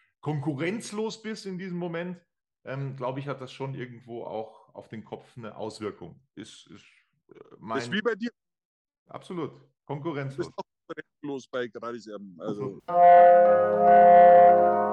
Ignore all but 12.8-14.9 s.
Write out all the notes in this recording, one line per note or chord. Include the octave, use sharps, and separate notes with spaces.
F3
F#5
G#3
G#2 G#4
F3
F#4
F3
G#2 F4
F#4
F4
D#4
F#4